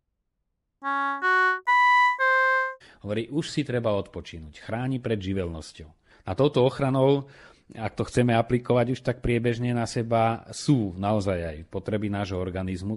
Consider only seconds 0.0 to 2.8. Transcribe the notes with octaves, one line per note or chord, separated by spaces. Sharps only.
C#4
F#4
B5
C5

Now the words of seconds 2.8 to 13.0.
hovorí, už si treba odpočínuť, chráni pred živelnosťou. A touto ochranou, ak to chceme aplikovať už tak priebežne na seba, sú naozaj aj potreby nášho organizmu,